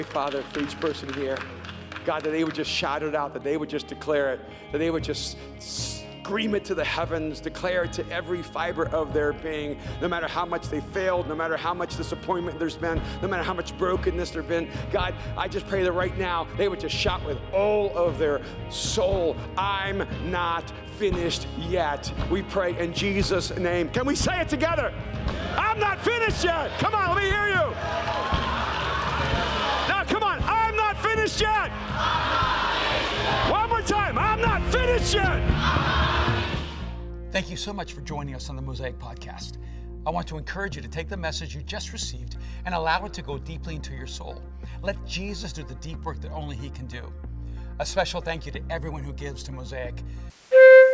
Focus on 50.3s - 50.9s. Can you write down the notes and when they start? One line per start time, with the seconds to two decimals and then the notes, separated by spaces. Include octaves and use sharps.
50.53 C5